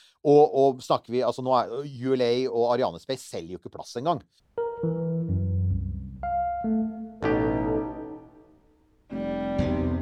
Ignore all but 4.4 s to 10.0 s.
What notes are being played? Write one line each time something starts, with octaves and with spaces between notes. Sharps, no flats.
A#4
E3
F#2
C2
F5
A3
A1 B2 D#4 G4 A4
F1 G3
B1 E2 C3 A3 B3